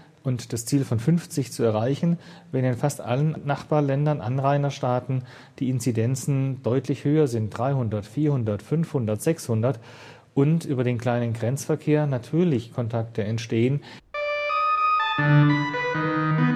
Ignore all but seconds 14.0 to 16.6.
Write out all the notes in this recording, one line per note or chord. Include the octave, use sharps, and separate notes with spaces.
D5
D#6
D#6
A5
D3
B5
B4
D#3
B3